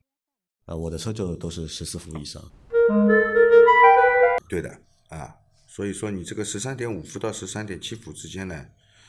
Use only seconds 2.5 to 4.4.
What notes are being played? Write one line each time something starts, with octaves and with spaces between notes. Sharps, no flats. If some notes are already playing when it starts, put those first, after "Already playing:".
A#4
G#3
A4
A#4
A#4
B5
G5
B4
F5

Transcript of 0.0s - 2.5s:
啊，我的车就都是十四伏以上。